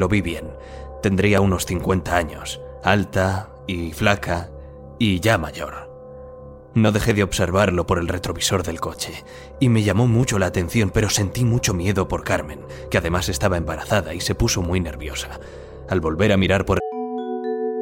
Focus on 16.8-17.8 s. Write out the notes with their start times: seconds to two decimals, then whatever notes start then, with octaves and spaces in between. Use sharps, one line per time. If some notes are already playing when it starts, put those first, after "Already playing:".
Already playing: A4 F#5
16.92 B3
17.18 F#4
17.44 A4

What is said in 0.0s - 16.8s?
lo vi bien. Tendría unos 50 años, alta y flaca y ya mayor. No dejé de observarlo por el retrovisor del coche, y me llamó mucho la atención, pero sentí mucho miedo por Carmen, que además estaba embarazada y se puso muy nerviosa. Al volver a mirar por